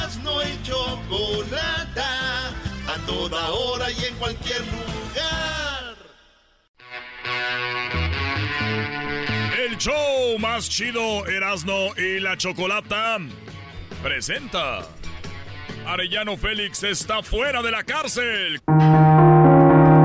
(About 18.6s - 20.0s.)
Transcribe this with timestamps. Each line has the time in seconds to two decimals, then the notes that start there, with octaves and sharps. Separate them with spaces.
18.68 D#3
18.94 D#3
19.18 F4
19.44 C#4
19.69 D#3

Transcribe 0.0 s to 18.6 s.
no y Chocolata. A toda hora y en cualquier lugar. El show más chido Erasno y la Chocolata presenta. Arellano Félix está fuera de la cárcel.